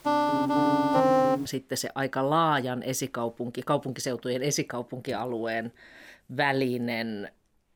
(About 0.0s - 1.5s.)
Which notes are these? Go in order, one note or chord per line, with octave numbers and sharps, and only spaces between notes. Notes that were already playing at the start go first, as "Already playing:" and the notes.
C3 D4
C#3
C3
D4
D3
C#3
D#3 C4
C#3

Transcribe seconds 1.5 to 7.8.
sitten se aika laajan esikaupunki, kaupunkiseutujen esikaupunkialueen välinen